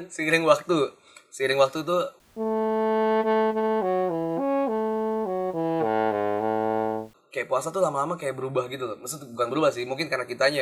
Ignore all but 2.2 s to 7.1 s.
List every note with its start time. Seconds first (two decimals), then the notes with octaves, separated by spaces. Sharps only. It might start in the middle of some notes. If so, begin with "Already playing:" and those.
2.38 A3
3.24 A3
3.53 A3
3.82 F#3
4.10 E3
4.39 C#4
4.68 A3
5.26 F#3
5.54 E3
5.83 A2
6.12 G#2
6.41 A2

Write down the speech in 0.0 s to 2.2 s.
Seiring waktu. Seiring waktu tuh